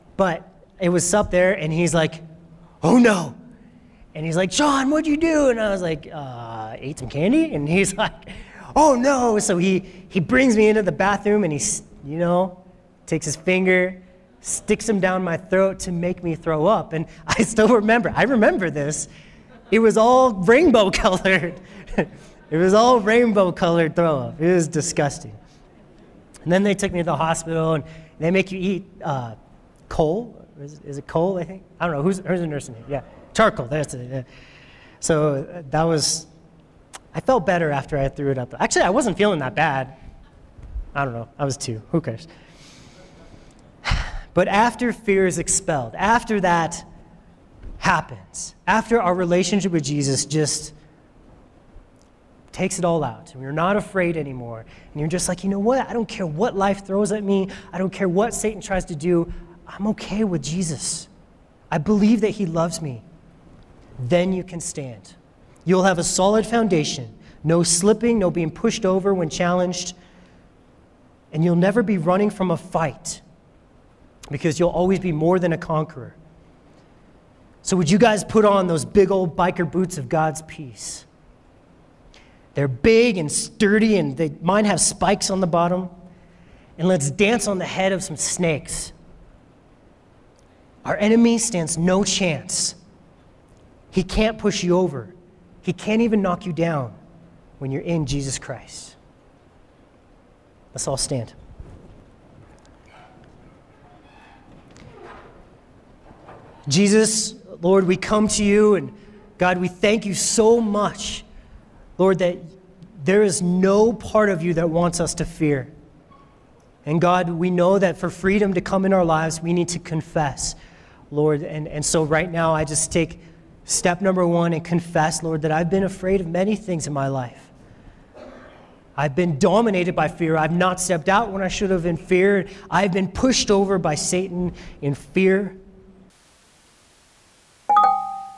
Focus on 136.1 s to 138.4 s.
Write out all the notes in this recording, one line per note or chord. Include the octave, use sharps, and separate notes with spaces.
G#5
D#6
G5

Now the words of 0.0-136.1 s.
but it was up there, and he's like, oh no. And he's like, Sean, what'd you do? And I was like, uh, ate some candy. And he's like, oh no. So he, he brings me into the bathroom and he, you know, takes his finger, sticks him down my throat to make me throw up. And I still remember, I remember this. It was all rainbow colored. it was all rainbow colored throw up. It was disgusting. And then they took me to the hospital and they make you eat uh, coal. Is, is, it coal, I think? I don't know. Who's, who's a nurse in here? Yeah. Charcoal. That's it. Yeah. So uh, that was, I felt better after I threw it up. Actually, I wasn't feeling that bad. I don't know. I was two. Who cares? But after fear is expelled, after that happens, after our relationship with Jesus just takes it all out. And you're not afraid anymore. And you're just like, you know what? I don't care what life throws at me. I don't care what Satan tries to do. I'm okay with Jesus. I believe that he loves me. Then you can stand. You'll have a solid foundation. No slipping, no being pushed over when challenged. And you'll never be running from a fight because you'll always be more than a conqueror. So, would you guys put on those big old biker boots of God's peace? They're big and sturdy, and they mine have spikes on the bottom. And let's dance on the head of some snakes. Our enemy stands no chance. He can't push you over, he can't even knock you down when you're in Jesus Christ. Let's all stand. Jesus, Lord, we come to you, and God, we thank you so much Lord, that there is no part of you that wants us to fear. And God, we know that for freedom to come in our lives, we need to confess, Lord. And, and so right now, I just take step number one and confess, Lord, that I've been afraid of many things in my life. I've been dominated by fear. I've not stepped out when I should have in fear. I've been pushed over by Satan in fear.